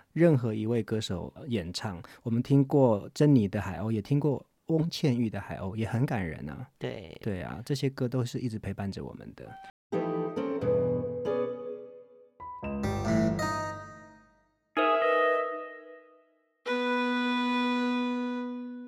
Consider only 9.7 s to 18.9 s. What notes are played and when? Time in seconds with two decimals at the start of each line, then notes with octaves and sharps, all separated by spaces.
9.92 E3 F3 A3 D#4 E4 G4
10.36 C4 C#4 A4 A#4
10.61 E2 G2 B2 E3
11.25 B3 C#4 G#4 D5
12.40 B5
12.63 C#2 D#5 E7
12.84 G1 G3
13.05 A2 E3
13.39 D#4 D#5
14.77 D#4 G#4 A#4 C5 E5
15.02 B4 D#5
16.66 B3 B4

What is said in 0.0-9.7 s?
任何一位歌手演唱，我们听过珍妮的《海鸥》，也听过。翁倩玉的《海鸥》也很感人啊，对对啊，这些歌都是一直陪伴着我们的。